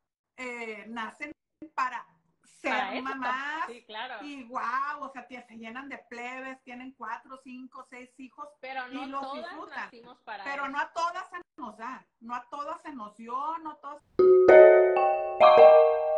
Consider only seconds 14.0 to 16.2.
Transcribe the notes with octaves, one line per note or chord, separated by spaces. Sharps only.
F#4
F#4 A4 C5 C#5 D#5 E5
G5
D#5 F5 F#5 A#5 C#6 D6
A#4 D#5 G5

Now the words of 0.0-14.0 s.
eh, nacen para ser mamás Sí, claro. y wow, o sea, se llenan de plebes, tienen cuatro, cinco, seis hijos, Pero no y los todas disfrutan. para pero eso. no a todas se nos da, no a todas se nos dio, no a todas